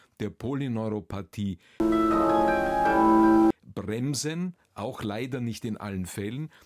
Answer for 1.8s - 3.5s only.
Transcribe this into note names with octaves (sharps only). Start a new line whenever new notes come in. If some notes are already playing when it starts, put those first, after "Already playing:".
Already playing: A2 F3 A3 A#4
E5
F#2 C#3 F3 A3 D#5
G#5
G5
G#5
A2 E3 G3 G5
G5